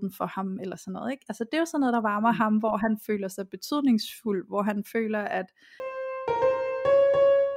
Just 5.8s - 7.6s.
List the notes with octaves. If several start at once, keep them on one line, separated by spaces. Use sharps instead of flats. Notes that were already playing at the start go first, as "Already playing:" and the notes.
Already playing: C5
A#4
C5
C#5
C#5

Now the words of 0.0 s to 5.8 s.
den for ham, eller sådan noget. Ikke? Altså det er jo sådan noget, der varmer mm. ham, hvor han føler sig betydningsfuld, hvor han føler, at